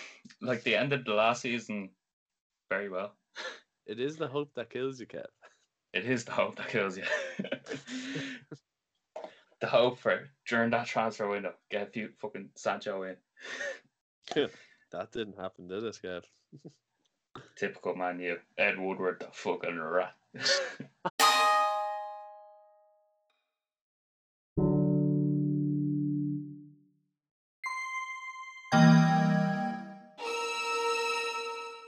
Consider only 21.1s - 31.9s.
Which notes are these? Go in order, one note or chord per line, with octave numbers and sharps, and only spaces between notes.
D#5 G#5 C6 D#6
D3 F#3
C6 C7
E3 G3 A#3 D#5 G5 G#6
A#4 E6